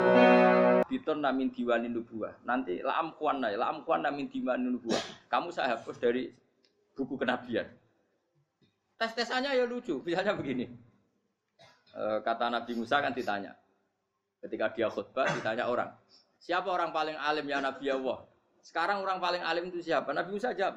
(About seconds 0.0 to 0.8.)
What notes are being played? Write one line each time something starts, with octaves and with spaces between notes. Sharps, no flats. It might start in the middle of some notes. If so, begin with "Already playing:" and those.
Already playing: B2 F#3
B3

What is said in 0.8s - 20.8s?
biton namin diwanin nubuah. Nanti la amkuan la amkuan namin diwanin nubuah. Kamu saya hapus dari buku kenabian. Tes tesannya ya lucu. Misalnya begini. E, kata Nabi Musa kan ditanya. Ketika dia khutbah ditanya orang. Siapa orang paling alim ya Nabi Allah? Sekarang orang paling alim itu siapa? Nabi Musa jawab,